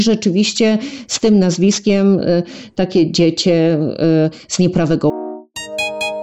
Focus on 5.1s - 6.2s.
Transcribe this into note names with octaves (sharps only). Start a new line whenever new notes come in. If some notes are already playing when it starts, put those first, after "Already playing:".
Already playing: A#3 D#4 F#4
G#3 D#4 A#4 D#5 A#5
G#5
G#5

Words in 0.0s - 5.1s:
i rzeczywiście z tym nazwiskiem takie dziecię z nieprawego